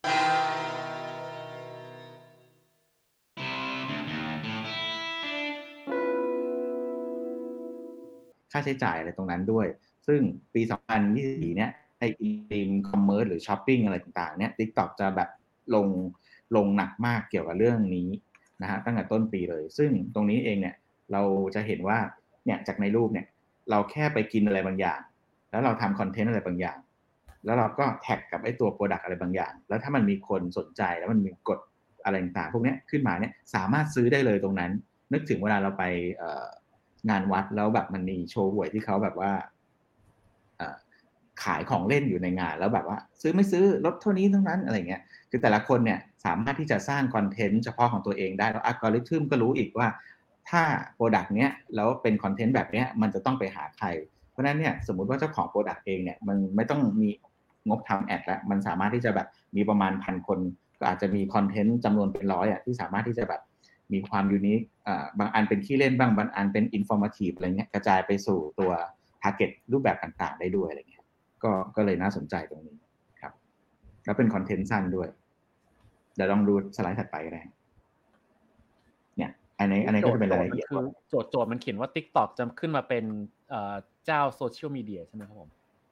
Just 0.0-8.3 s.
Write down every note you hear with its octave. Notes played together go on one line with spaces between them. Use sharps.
B2 D#3 E4 G5
C3 E4
D2
D#2
A2
E4
D4
B3 C#4 E4 F4 B4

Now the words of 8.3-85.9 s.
ค่าใช้จ่ายอะไรตรงนั้นด้วยซึ่งปี 2024เนี่ยในอินคอมเมอร์หรือช้อปปิ้งอะไรต่างๆเนี่ย TikTok จะแบบ ลงลงหนักมากเกี่ยวกับเรื่องนี้นะฮะตั้งแต่ต้นปีเลย ซึ่งตรงนี้เองเนี่ยเราจะเห็นว่าเนี่ยจากในรูปเนี่ยเราแค่ไปกินอะไรบางอย่าง แล้วเราทำ content อะไรบางอย่าง แล้วเราก็ tag กับไอ้ตัว product อะไรบางอย่าง แล้วถ้ามันมีคนสนใจแล้วมันมีกฎ อะไรต่างๆพวกนี้ขึ้นมาเนี่ยสามารถซื้อได้เลยตรงนั้นนึกถึงเวลาเราไปงานวัดแล้วแบบมันมีโชว์หวยที่เขาแบบว่า ขายของเล่นอยู่ในงาน แล้วแบบว่า ซื้อไม่ซื้อลดเท่านี้เท่านั้นอะไรเงี้ยคือแต่ละคนเนี่ยสามารถที่จะสร้าง content เฉพาะของตัวเองได้แล้วอัลกอริทึมก็รู้อีกว่า ถ้า product เนี้ยแล้วเป็น content แบบเนี้ยมันจะต้องไปหาใคร เพราะนั้นเนี่ยสมมุติว่าเจ้าของ product เองเนี่ยมันไม่ต้องมี งบทำ ad แล้วมันสามารถที่จะแบบ มีประมาณพันคน ก็อาจจะมี content จำนวนเป็นร้อยอะที่สามารถที่จะแบบ มีความ unique บางอันเป็นขี้เล่นบ้างบางอันเป็น informative อะไรเงี้ยกระจายไปสู่ตัว target รูปแบบต่างๆ ได้ด้วยอะไรเงี้ย ก็ก็เลยน่าสนใจตรงนี้ครับ แล้วเป็น content สั้นด้วย เดี๋ยวลองดูสไลด์ถัดไปก็ได้เนี่ยอันนี้อันนี้ก็จะเป็นรายละเอียด โจทย์โจทย์มันเขียนว่า TikTok จะขึ้นมาเป็น เจ้า social media ใช่ไหมครับผม